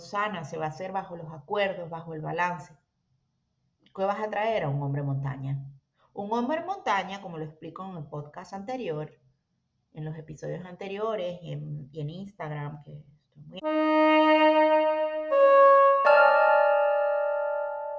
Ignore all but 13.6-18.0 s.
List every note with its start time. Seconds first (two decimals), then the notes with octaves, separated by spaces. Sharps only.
13.64 D#4
15.31 C#5
16.05 D5 D#5 G#5 A5 F6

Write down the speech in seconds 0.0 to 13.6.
sana, se va a hacer bajo los acuerdos, bajo el balance. ¿Qué vas a traer a un hombre montaña? Un hombre montaña, como lo explico en el podcast anterior, en los episodios anteriores y en, y en Instagram, que estoy muy